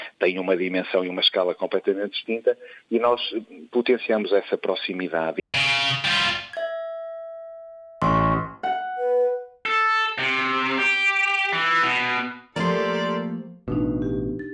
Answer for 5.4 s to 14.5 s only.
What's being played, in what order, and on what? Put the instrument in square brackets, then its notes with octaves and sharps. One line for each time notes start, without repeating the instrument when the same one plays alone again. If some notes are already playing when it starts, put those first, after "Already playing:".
[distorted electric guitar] C#3
G3 F4
[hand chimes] E5 G#6
[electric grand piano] A1 [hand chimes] C6 C#6
[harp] F#5
[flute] B4
[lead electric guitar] A4
C3
G4
E3
B2
[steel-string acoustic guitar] F3 A3 A#3 [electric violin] G4 A4 [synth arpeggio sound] A#4 C6 [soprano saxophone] D5
[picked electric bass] A1 B2 [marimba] D4 D#4
[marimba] G4
A6